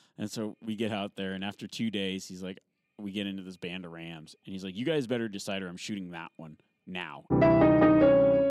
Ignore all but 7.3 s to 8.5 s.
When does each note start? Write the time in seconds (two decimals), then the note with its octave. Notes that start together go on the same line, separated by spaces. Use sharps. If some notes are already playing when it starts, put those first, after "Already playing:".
Already playing: D2 C3 E3 G3
7.41 E4 E5
7.61 D#4 D#5
7.81 D#4 D#5
8.01 C#4 C#5